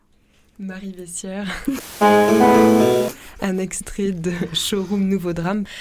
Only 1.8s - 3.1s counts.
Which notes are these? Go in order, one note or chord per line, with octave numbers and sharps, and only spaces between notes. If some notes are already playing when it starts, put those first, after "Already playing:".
G#2 G#3
A2
B3
A2
B2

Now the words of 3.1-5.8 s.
un extrait de Showroom Nouveau Drame,